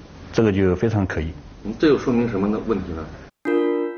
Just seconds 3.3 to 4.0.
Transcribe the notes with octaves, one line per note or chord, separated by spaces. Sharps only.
D4 F4 A#4